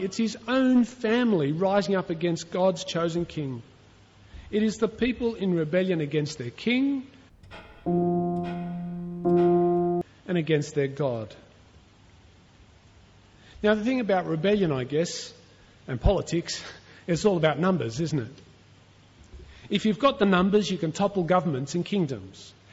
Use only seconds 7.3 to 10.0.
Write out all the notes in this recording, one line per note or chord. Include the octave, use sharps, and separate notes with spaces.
F3 F4
F3 F4